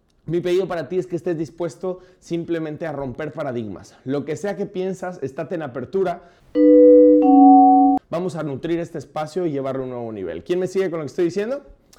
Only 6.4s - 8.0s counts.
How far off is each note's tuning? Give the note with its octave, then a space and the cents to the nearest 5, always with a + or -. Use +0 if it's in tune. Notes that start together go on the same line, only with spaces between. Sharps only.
D4 +45 B4 +0
C#4 +0 F#5 +20